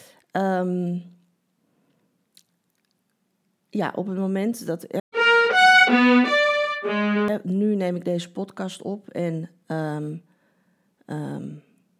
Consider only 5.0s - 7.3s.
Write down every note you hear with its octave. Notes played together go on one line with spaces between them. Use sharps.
A#4
F#5
B3
D5
G#3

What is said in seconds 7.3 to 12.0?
nu neem ik deze podcast op en. Um, um,